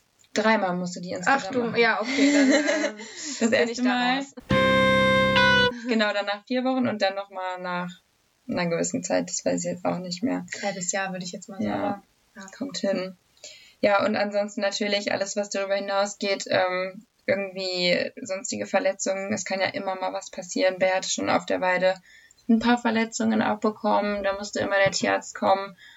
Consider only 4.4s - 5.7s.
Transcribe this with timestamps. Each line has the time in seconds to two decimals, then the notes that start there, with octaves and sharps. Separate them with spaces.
4.51 C2 G2 A#2 C5
5.37 B4